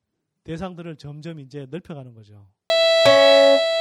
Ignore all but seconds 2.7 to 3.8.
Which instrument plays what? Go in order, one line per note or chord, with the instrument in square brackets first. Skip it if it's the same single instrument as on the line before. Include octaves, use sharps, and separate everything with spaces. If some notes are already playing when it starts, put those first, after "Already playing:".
Already playing: [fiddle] E5
[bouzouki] C#4